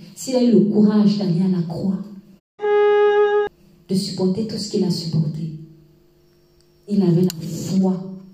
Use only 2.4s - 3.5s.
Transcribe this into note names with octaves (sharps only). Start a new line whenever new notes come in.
G#4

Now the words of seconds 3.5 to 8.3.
de supporter tout ce qu'il a supporté, il avait la foi